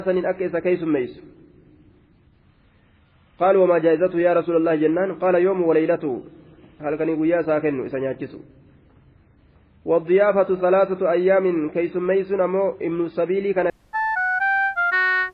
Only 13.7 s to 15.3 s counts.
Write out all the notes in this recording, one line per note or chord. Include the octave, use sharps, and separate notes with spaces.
A5
F#5
G5
F5
F#4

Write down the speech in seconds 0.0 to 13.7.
saniin akka isa keeysummeeysu قال وما جائزته يا رسول الله جنان قال يوم وليلته هل كان يقول يا ساكن إسانياتشسو والضيافة ثلاثة أيام كيسميسون أمو ابن السبيل كان